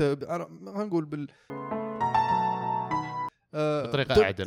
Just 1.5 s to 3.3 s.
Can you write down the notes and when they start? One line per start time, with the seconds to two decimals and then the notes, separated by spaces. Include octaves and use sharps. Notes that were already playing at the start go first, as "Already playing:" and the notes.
Already playing: C#3 A3 B3 C6
1.71 A3
2.00 B2 A#5
2.14 A5
2.29 F#3 A#5
2.60 B2
2.90 D#3 B5